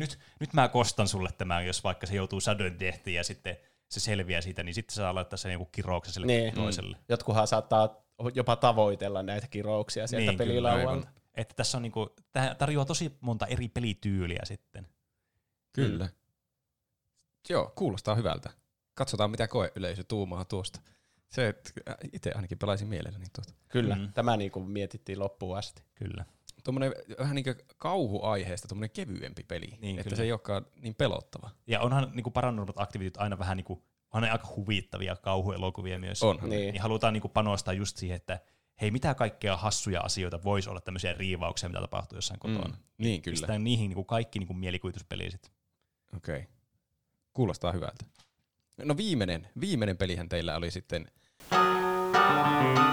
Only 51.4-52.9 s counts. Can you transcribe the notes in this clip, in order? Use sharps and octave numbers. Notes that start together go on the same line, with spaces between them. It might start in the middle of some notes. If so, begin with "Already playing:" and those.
F#3 A#4 F#5 A5 D#6
G3 A#4 F#5 A5 D#6
D3
D3
C3
D3 A#4 F#5 A5 D#6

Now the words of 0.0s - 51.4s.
nyt, nyt mä kostan sulle tämän, jos vaikka se joutuu sudden deathiin ja sitten se selviää siitä, niin sitten saa laittaa sen joku kirouksen sille Niin. toiselle. Jotkuhan saattaa jopa tavoitella näitä kirouksia sieltä Niin, pelilaualta. Että tässä on niinku, tämä tarjoaa tosi monta eri pelityyliä sitten. Kyllä. Mm. Joo, kuulostaa hyvältä. Katsotaan, mitä koeyleisö tuumaa tuosta. Se, että itse ainakin pelaisin mielelläni tuota. Kyllä, Mm. tämä niinku mietittiin loppuun asti. Kyllä. Tuommoinen vähän niin kuin kauhuaiheesta, tuommoinen kevyempi peli, Niin, että kyllä. se ei olekaan niin pelottava. Ja onhan niinku Paranormal Activityt aina vähän niinku, on ne aika huvittavia kauhuelokuvia myös. Onhan. Niin. Niin halutaan niinku panostaa just siihen, että hei, mitä kaikkea hassuja asioita voisi olla tämmöisiä riivauksia, mitä tapahtuu jossain kotona. Mm, niin kyllä. Pistetään niihin niinku kaikki niinku mielikuvituspeliä sit. Okei. Okay. Kuulostaa hyvältä. No viimeinen, viimeinen pelihän teillä oli sitten,